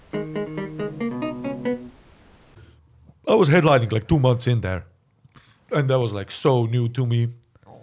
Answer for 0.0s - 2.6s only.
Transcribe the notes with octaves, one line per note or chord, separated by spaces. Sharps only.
D#3 G#3
G#3
D#3
G3
C#2 G#3
A#3
B2
D#4
C#2 C#4
B3